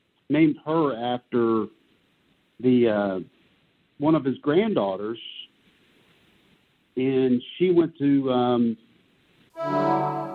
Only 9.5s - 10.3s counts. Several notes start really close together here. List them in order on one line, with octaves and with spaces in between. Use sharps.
E4 D3 F#3 G3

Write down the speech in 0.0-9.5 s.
named her after the uh, one of his granddaughters, and she went to um,